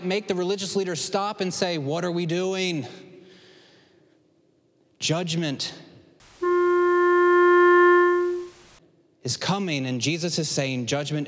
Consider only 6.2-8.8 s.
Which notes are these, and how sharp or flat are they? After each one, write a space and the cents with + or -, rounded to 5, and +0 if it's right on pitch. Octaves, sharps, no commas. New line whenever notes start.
F4 +20